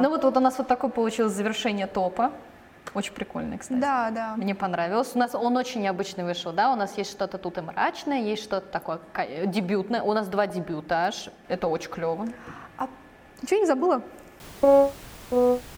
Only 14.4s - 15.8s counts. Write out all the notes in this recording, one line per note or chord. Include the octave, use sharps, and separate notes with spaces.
C#4
B3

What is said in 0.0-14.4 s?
Ну вот, вот у нас вот такое получилось завершение топа. Очень прикольный, кстати. да, да. Мне понравилось. У нас он очень необычный вышел, да. У нас есть что-то тут и мрачное, есть что-то такое э, дебютное. У нас два дебюта аж. Это очень клево. А ничего не забыла?